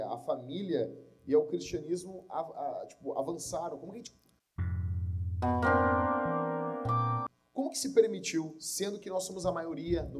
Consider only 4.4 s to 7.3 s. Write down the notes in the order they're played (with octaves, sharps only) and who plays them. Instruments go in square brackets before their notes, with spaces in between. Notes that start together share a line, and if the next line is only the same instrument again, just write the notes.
[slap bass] F2 G#2 C3
[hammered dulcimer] B2
A#3 C4 D4
[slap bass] E3
[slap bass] A#2 [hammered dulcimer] G5 D6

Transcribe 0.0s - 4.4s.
à família e ao cristianismo a, a, tipo, avançaram? Como que, gente,